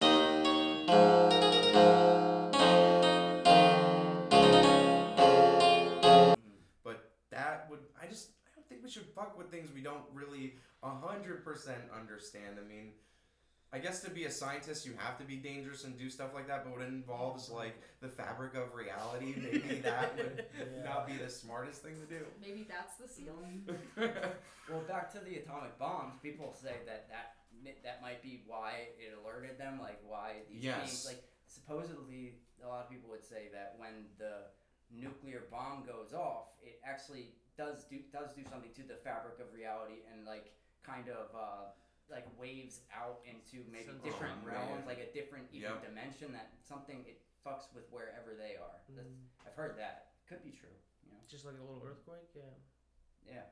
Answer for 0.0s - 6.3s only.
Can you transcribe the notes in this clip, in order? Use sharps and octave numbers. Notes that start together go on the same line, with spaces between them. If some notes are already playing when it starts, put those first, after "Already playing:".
D#2 D#3 D#5
C#5
G#2 F3
A#4
G#4
A#4
A#4
G#2 F3
C#4
F2 F3 D#4
D#4
F2 D#3 F4
C#2 C#3 F3 F4
D#4
D#4
C#4
F2 C#3 F3
F4
F2 C#3 F3 G#4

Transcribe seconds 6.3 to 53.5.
Mhm. But that would I just I don't think we should fuck with things we don't really hundred percent understand. I mean. I guess to be a scientist, you have to be dangerous and do stuff like that. But what it involves like the fabric of reality, maybe that would not be the smartest thing to do. Maybe that's the seal. Well, back to the atomic bombs. People say that that that might be why it alerted them, like why these Yes. beings, like supposedly, a lot of people would say that when the nuclear bomb goes off, it actually does do does do something to the fabric of reality and like kind of uh, like waves out into maybe Sense- different Oh, realms, man. like a different even Yep. dimension that something it fucks with wherever they are. Mm, I've heard that could be true. You know, just like a little earthquake, yeah. yeah.